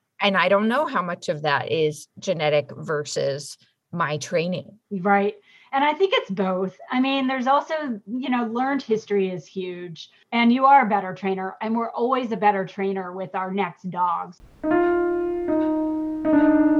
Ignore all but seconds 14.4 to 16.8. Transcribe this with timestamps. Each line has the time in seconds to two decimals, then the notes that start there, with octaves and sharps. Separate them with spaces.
14.63 D#4
14.71 F4
15.48 D#4
16.25 D#4
16.33 D4
16.40 D#4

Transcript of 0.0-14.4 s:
And I don't know how much of that is genetic versus my training. Right. And I think it's both. I mean, there's also, you know, learned history is huge, and you are a better trainer, and we're always a better trainer with our next dogs.